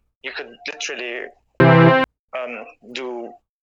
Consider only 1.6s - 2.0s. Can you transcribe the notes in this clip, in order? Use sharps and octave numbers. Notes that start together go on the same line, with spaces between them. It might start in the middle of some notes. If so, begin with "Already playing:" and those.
Already playing: C3 E3 C4